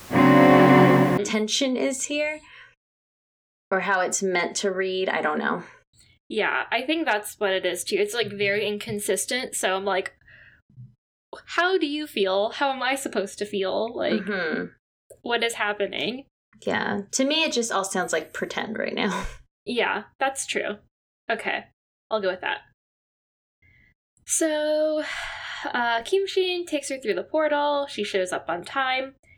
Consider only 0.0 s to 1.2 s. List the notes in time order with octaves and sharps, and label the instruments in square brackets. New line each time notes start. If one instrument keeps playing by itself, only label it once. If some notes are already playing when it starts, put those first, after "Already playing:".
[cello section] C#3 F#3 A#3 C4 D4 F#4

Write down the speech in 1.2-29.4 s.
intention is here or how it's meant to read. I don't know. Yeah, I think that's what it is too. It's like very inconsistent. So I'm like, how do you feel? How am I supposed to feel? Like, Mhm. what is happening? Yeah. To me, it just all sounds like pretend right now. Yeah, that's true. Okay, I'll go with that. So, uh, Kim Shin takes her through the portal. She shows up on time.